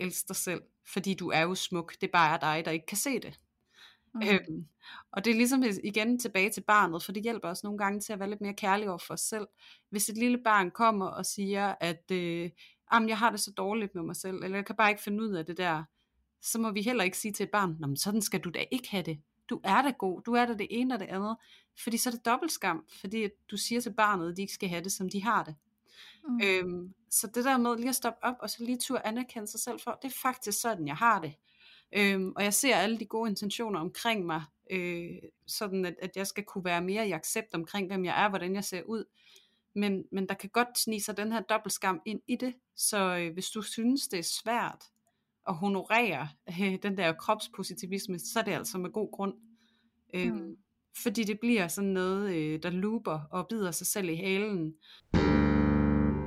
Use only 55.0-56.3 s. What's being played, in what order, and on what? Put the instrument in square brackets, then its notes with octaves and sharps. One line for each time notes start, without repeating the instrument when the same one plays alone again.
[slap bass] D2 G2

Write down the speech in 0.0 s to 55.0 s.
elske dig selv, fordi du er jo smuk, det bare er dig, der ikke kan se det. Mm. Øhm, og det er ligesom igen tilbage til barnet, for det hjælper os nogle gange til at være lidt mere kærlige over for os selv. Hvis et lille barn kommer og siger, at øh, jeg har det så dårligt med mig selv, eller jeg kan bare ikke finde ud af det der, så må vi heller ikke sige til et barn, Nå, men sådan skal du da ikke have det. Du er da god, du er da det ene og det andet. Fordi så er det dobbelt skam, fordi du siger til barnet, at de ikke skal have det, som de har det. Mm. Øhm, så det der med lige at stoppe op, og så lige turde anerkende sig selv for, det er faktisk sådan, jeg har det. Øhm, og jeg ser alle de gode intentioner omkring mig, øh, sådan at, at jeg skal kunne være mere i accept omkring, hvem jeg er, hvordan jeg ser ud. Men, men der kan godt snige sig den her dobbeltskam ind i det, så øh, hvis du synes, det er svært at honorere øh, den der kropspositivisme, så er det altså med god grund. Øh, mm. Fordi det bliver sådan noget, øh, der looper og bider sig selv i halen.